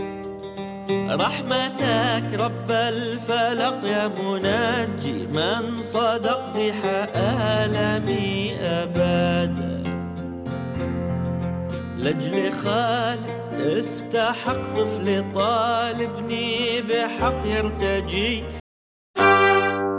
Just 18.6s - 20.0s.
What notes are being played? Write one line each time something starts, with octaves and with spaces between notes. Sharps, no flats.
G2 G4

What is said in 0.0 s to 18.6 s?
رحمتك رب الفلق يا منجي من صدق زح آلامي أبد. لأجل خالد استحق طفل طالبني بحق يرتجي